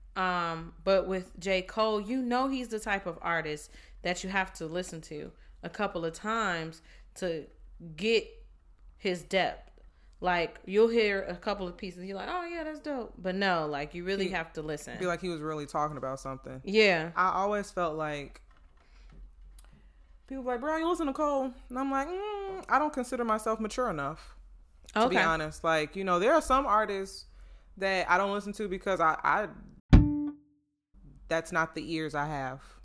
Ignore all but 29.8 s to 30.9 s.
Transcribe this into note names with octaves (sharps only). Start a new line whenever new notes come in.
D4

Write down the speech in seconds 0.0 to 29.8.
Um, but with J. Cole, you know he's the type of artist that you have to listen to a couple of times to get his depth. Like you'll hear a couple of pieces, you're like, oh yeah, that's dope. But no, like you really have to listen. Feel like he was really talking about something. yeah. I always felt like people were like, bro, you listen to Cole, and I'm like, mm, I don't consider myself mature enough. to Okay. be honest. Like, you know, there are some artists that I don't listen to because I, I